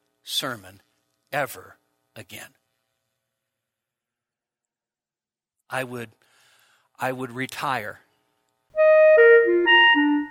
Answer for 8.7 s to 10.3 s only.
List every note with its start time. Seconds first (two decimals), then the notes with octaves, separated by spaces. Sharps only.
8.77 D#5
9.17 A#4
9.45 F4
9.67 A#5
9.96 D4